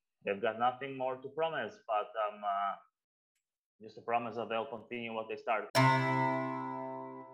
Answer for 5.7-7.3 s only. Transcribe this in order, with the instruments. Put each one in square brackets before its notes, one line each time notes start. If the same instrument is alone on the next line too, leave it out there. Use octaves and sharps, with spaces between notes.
[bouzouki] C3 E4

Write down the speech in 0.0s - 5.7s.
They've got nothing more to promise, but um, uh, just a promise that they'll continue what they started.